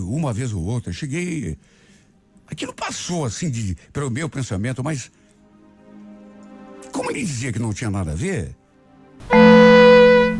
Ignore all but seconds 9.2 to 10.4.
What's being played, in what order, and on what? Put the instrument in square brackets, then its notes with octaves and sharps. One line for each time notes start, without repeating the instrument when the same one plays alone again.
[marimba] F3 A3 [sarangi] B4